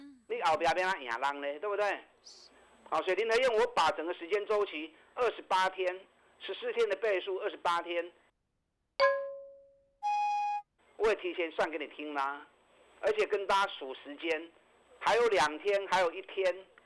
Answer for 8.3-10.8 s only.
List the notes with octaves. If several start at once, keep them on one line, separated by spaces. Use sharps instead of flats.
C#5 C6 G#6
G#5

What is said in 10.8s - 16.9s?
我也提前算给你听啦，而且跟大家数时间，还有两天，还有一天。